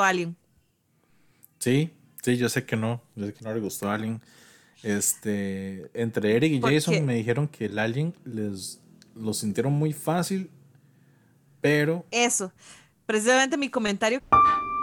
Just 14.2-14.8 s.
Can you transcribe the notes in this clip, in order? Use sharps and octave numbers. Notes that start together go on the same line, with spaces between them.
D6